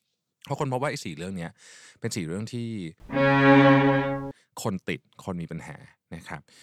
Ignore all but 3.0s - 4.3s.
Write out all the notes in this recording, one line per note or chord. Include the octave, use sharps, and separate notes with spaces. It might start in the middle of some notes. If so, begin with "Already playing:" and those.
C#3 C#4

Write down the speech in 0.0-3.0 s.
เพราะคนพบว่าไอ้สี่เรื่องนี้เป็นสี่เรื่องที่